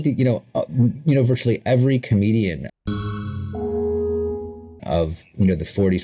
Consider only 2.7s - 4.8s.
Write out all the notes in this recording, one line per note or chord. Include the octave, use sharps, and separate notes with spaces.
G#2 C#6 E6 F#6
F#2 C3
E2 A#3 B3 G#4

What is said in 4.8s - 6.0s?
of you know the 40s,